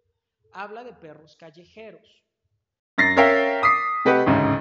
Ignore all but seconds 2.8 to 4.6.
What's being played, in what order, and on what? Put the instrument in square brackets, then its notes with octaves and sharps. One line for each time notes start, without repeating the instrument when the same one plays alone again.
[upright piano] F#2 A6 A#6 C7
C#4 A#4 C#5 E5 F5 G5
D6 D#6 B6 C7
C3 A3 G4 B4 D#5 F#5
A1 D2 G#2 C#3